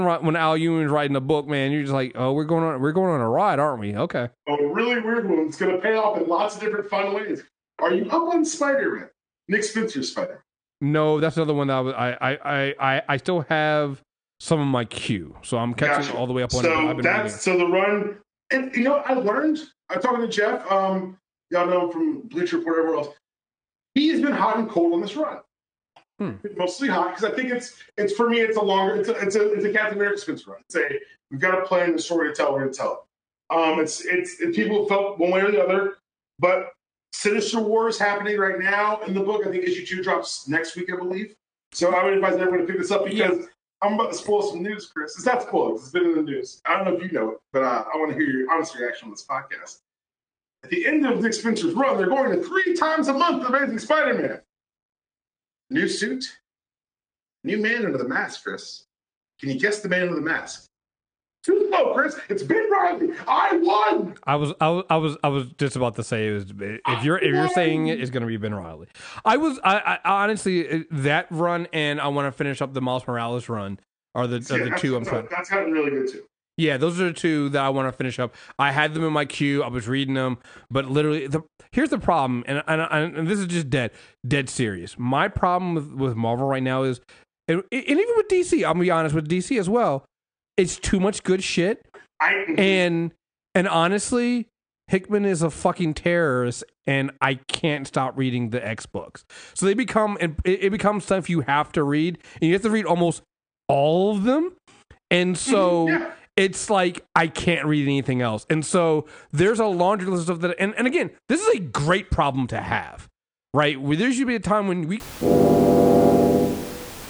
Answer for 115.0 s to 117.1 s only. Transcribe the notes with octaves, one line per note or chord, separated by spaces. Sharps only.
G#1 E2 G2 A#2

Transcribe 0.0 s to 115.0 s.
right when Al Ewing's writing a book, man. You're just like, oh, we're going on, we're going on a ride, aren't we? Okay. a really weird one. It's going to pay off in lots of different fun ways. Are you up on Spider Man? Nick Spencer's Spider Man. No, that's another one that I I, I, I, I, still have some of my queue, so I'm catching Gotcha. all the way up on So been that's reading. so the run. And you know, I learned. I'm talking to Jeff. Um, y'all know him from Bleacher Report, everywhere else. He has been hot and cold on this run. Hmm. Mostly hot because I think it's it's for me. It's a longer. It's a it's a it's a Captain America Spencer run. It's a we've got a plan, the story to tell. We're going to tell it. Um, it's it's and people felt one way or the other, but Sinister War is happening right now in the book. I think issue two drops next week, I believe. So I would advise everyone to pick this up because I'm about to spoil some news, Chris. It's not spoiled. It's been in the news. I don't know if you know it, but uh, I want to hear your honest reaction on this podcast. At the end of Nick Spencer's run, they're going to three times a month Amazing Spider-Man. New suit, new man under the mask, Chris. Can you guess the man under the mask? Too slow, Chris. It's Ben Reilly. I won. I was, I was, I was, I was just about to say it was. If you're, if you're saying it, it's going to be Ben Reilly. I was, I, I honestly that run, and I want to finish up the Miles Morales run. Are the, are Yeah, the two I'm that's, trying. that's gotten really good too. Yeah, those are the two that I want to finish up. I had them in my queue. I was reading them, but literally, the here's the problem, and and, and, and this is just dead, dead serious. My problem with, with Marvel right now is, and, and even with DC, I'm gonna be honest with DC as well. It's too much good shit, I and and honestly, Hickman is a fucking terrorist, and I can't stop reading the X books. So they become it, it becomes stuff you have to read, and you have to read almost all of them, and so Yeah. It's like I can't read anything else. And so there's a laundry list of that. And, and again, this is a great problem to have, right? Where there should be a time when we